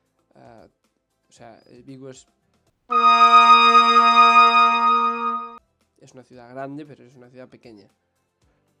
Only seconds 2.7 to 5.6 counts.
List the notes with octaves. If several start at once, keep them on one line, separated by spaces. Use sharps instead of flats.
A#3 D#6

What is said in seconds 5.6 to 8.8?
Es una ciudad grande, pero es una ciudad pequeña.